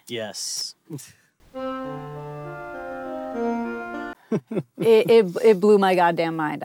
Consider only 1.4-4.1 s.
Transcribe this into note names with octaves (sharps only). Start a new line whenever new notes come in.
C4
D3
D4
F4
C4
D#4
A#3
F4
D4